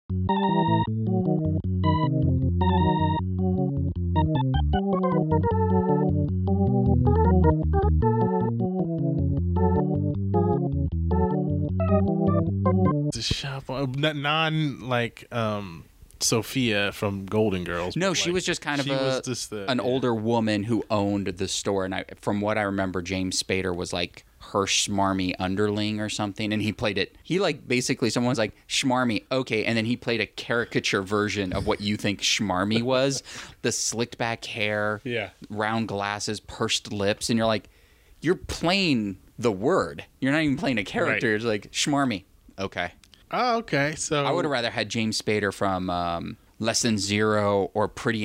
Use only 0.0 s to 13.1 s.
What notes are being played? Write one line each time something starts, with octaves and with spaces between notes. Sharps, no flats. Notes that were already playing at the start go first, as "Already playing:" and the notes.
F#2
G3 A#5
A5
A#5
E3
A2
A2
F#3
D#3
F#2
F#2
D#3 B5
C3
F2
F2
F#3 A#5
A5
D#3 A#5
F#2
F#2
F#3
C#3
F2
F2
D#3 A#5
C3 A5
D2 G5
G3 F#5
F#3 C#5
C5
D#3 B4
F#2 A#4
A#4
F#2 A4
F#3
D3
F#2
F#2
G3
B2
E2
E2 G#4
A4
F#3 A#4
D#3 A#4
D#2
G4
D#2 G#4
A#2 A4
F#3
A#2
F#3
E3
C#3
F2
F2
F#3 A4
D3
G2
G2
F3 G#4
C#3
E2
E2
F#3 A4
D3
F#2
F#2
E5
G3 D#5
E3
G2 D5
G2
F#3 C5
D3 C5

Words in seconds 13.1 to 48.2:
the shop non like um Sophia from Golden Girls. no she like, was just kind of a, the- an yeah. older woman who owned the store and I, from what I remember James Spader was like her schmarmy underling or something and he played it he like basically someone's like schmarmy okay and then he played a caricature version of what you think schmarmy was the slicked back hair Yeah. round glasses pursed lips and you're like you're playing the word you're not even playing a character Right. it's like schmarmy okay Oh, okay. So I would have rather had James Spader from um, Less Than Zero or Pretty